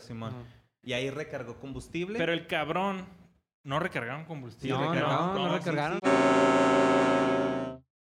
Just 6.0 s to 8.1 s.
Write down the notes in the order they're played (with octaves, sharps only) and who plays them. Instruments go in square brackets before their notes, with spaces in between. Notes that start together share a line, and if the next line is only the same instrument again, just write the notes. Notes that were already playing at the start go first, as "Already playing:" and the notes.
[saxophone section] D#2 C3 F#3 C#4